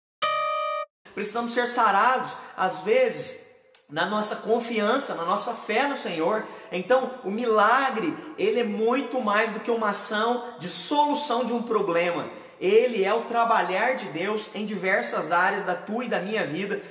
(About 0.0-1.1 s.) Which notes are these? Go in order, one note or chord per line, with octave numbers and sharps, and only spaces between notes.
D5 D#5